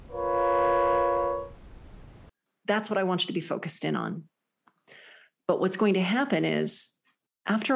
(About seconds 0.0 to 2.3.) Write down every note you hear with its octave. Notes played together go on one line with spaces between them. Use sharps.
F4 A#4 B4 C#5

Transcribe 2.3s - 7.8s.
That's what I want you to be focused in on. But what's going to happen is after